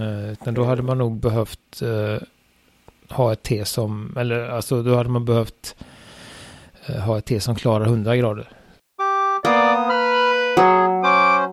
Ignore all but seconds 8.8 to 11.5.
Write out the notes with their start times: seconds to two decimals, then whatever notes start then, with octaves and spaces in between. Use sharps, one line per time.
8.99 G4 D6
9.45 A#3 B3 D5 D#6
9.89 B4 B5 F6
10.57 F#3 G#4
11.03 C#4 C5 D6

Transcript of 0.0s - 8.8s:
Eh, utan då hade man nog behövt uh, ha ett te som, eller alltså då hade man behövt uh, ha ett te som klarar 100 grader.